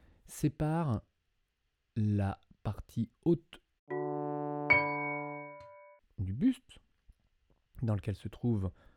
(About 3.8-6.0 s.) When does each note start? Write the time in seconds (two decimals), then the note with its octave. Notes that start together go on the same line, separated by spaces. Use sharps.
3.90 D3 F#4
4.70 D5 B5 C#7